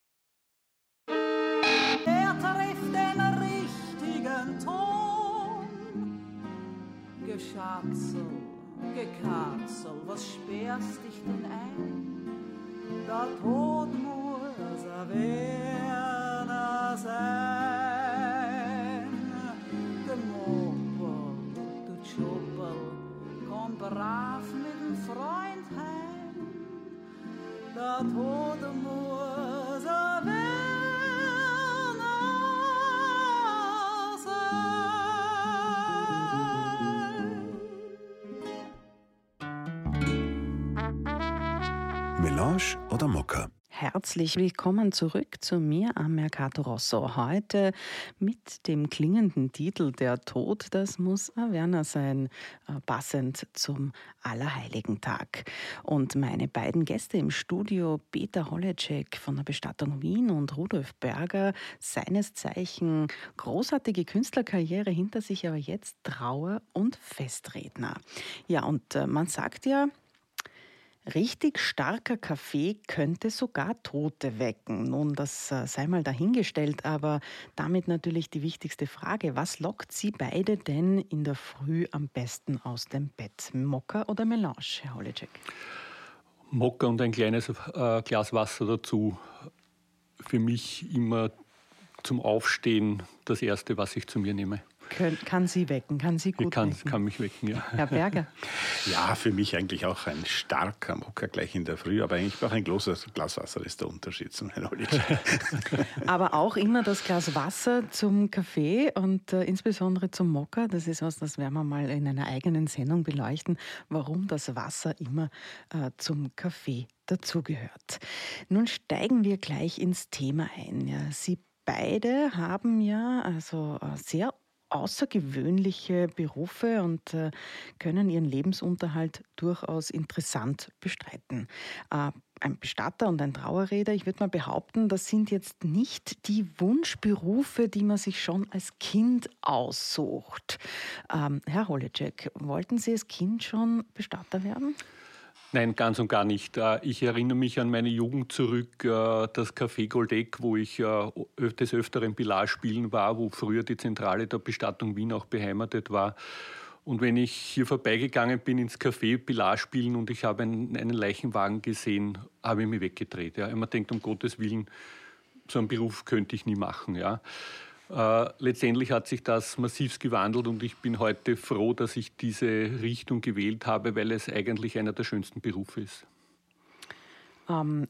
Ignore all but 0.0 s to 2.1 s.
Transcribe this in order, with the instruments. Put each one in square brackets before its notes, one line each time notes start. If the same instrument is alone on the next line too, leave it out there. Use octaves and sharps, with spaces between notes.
[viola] D#4 A4
[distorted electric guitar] C4 G#5